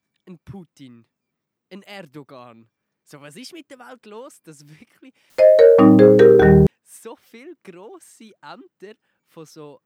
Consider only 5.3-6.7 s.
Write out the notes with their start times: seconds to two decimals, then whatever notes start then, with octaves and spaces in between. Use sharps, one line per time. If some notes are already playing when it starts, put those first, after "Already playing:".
5.38 C5 D#5
5.59 A#4 C#5
5.78 A#2 G3 C4 D#4
5.99 G#4 C5
6.19 G4 A#4
6.39 D#2 D#3 G3 G4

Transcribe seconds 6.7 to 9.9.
so viele grosse Ämter von so...